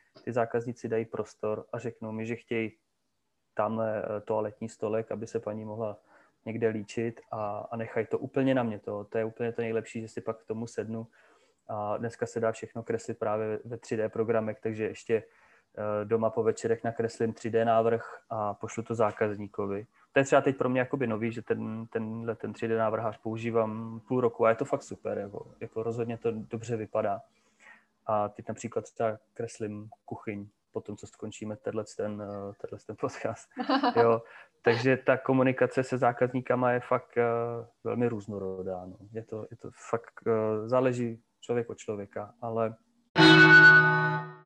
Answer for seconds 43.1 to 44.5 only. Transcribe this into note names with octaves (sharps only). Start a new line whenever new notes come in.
B2 D#3 F#4